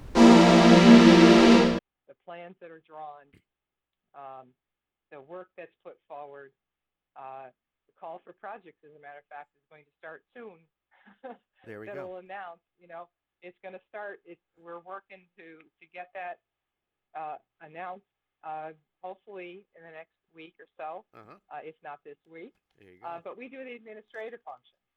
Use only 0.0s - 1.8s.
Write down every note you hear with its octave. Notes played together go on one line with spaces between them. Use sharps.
F3 G3 A#3 E4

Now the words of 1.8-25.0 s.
the plans that are drawn, um, the work that's put forward, uh, the call for projects, as a matter of fact, is going to start soon. there we that go. will announce, you know, it's going to start. It's, we're working to to get that uh, announced, uh, hopefully in the next week or so, uh-huh. uh, if not this week. There you go. Uh, but we do the administrative function.